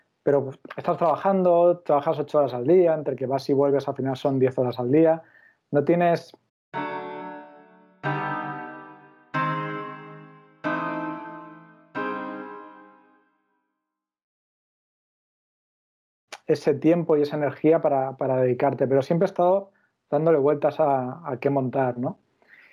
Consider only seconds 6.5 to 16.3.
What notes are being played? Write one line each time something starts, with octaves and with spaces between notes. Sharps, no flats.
F#3 A3 D4
D3 G3 B3 D#4 G4
D#3 G#3 C4
E3 A3 C4 D#4
G3 C4 D#4 G#4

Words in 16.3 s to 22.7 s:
ese tiempo y esa energía para, dedicarte, pero siempre he estado dándole vueltas a, qué montar, ¿no?